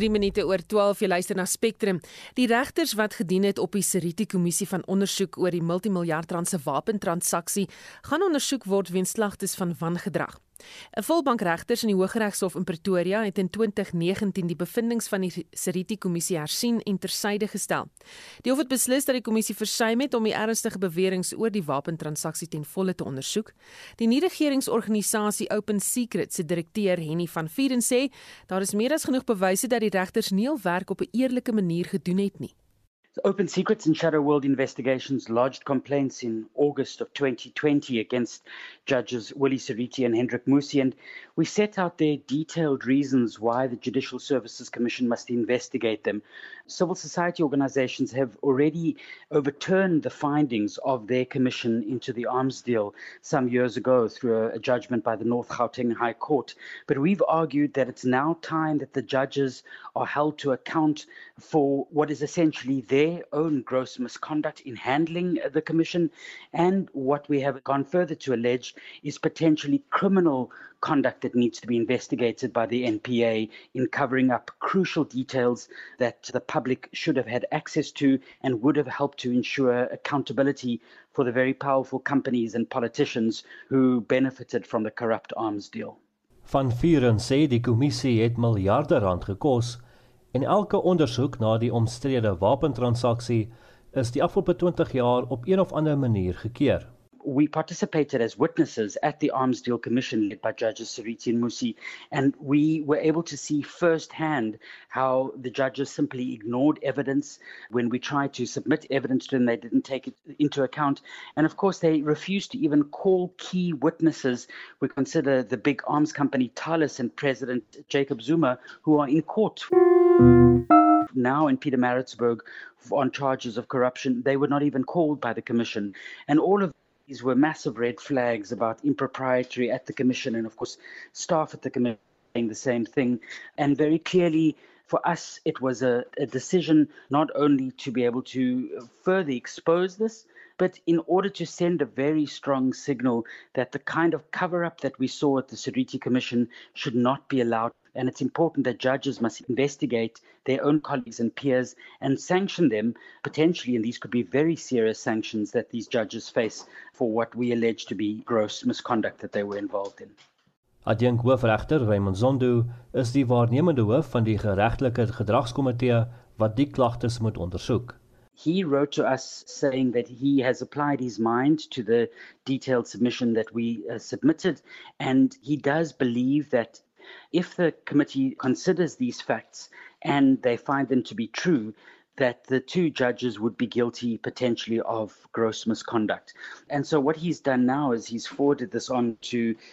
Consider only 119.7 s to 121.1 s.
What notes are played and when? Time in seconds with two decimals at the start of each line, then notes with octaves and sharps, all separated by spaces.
119.73 F4 F#4
120.19 D#2 B2 B3
120.70 D#4 F5 E6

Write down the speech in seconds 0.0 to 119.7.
3 minute oor 12 jy luister na Spectrum. Die regters wat gedien het op die Seriti kommissie van ondersoek oor die multimiljard rand se wapentransaksie, gaan ondersoek word weens klagtes van wangedrag. 'n Volbankregters in die Hooggeregshof in Pretoria het in 2019 die bevindinge van die Seriti kommissie hersien en tersyde gestel. Die hof het beslis dat die kommissie versuim het om die ernstige beweringe oor die wapentransaksie ten volle te ondersoek. Die nie-regeringsorganisasie Open Secrets se direkteur Henny van Vieren sê daar is meer as genoeg bewyse dat die regters nie hul werk op 'n eerlike manier gedoen het nie. Open Secrets and Shadow World Investigations lodged complaints in August of 2020 against judges Willie Ceriti and Hendrik Musi, and we set out their detailed reasons why the Judicial Services Commission must investigate them. Civil society organizations have already overturned the findings of their commission into the arms deal some years ago through a, judgment by the North Gauteng High Court. But we've argued that it's now time that the judges are held to account for what is essentially their own gross misconduct in handling the commission and what we have gone further to allege is potentially criminal conduct that needs to be investigated by the NPA in covering up crucial details that the public should have had access to and would have helped to ensure accountability for the very powerful companies and politicians who benefited from the corrupt arms deal. Van Vuren sê die kommissie het miljarde rand gekos en elke ondersoek na die omstrede wapentransaksie is die afgelope 20 jaar op een of ander manier gekeer. We participated as witnesses at the Arms Deal Commission led by Judges Sariti and Musi, and we were able to see firsthand how the judges simply ignored evidence when we tried to submit evidence to them. They didn't take it into account, and of course, they refused to even call key witnesses. We consider the big arms company Thales and President Jacob Zuma, who are in court